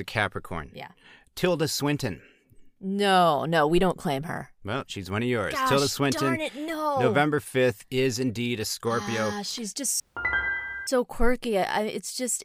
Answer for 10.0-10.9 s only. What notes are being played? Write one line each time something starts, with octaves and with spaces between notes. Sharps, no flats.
F6
B6
G6